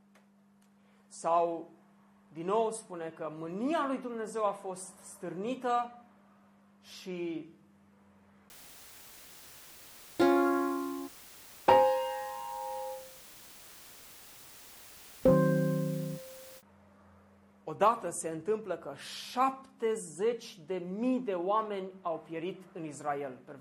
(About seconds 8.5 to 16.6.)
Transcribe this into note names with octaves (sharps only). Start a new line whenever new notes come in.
C#4 F4
C5 G#5 A#5
D#3 F#3 C4 C5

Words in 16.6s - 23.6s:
odată se întâmplă că 70 de mii de oameni au pierit în Israel